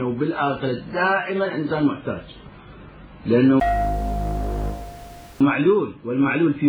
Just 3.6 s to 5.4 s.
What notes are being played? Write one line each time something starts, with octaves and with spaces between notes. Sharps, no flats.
G#1 F5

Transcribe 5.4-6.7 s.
معلول والمعلول في